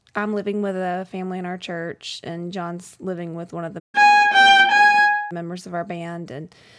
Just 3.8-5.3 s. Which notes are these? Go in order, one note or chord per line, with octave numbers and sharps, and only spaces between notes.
G#5
G5
G#5